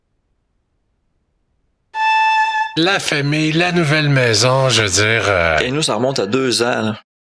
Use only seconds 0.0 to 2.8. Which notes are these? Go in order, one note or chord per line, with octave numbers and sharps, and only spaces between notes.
A5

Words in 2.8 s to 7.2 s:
La famille, la nouvelle maison, je veux dire. Euh... Et nous, ça remonte à deux ans, là.